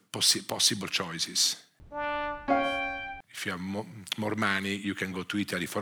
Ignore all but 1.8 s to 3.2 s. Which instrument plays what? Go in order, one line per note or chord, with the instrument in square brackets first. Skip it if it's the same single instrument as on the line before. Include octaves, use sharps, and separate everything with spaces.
[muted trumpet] D4
[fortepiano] C#4 F5 [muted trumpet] G5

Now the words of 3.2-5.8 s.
If you have mo more money, you can go to Italy for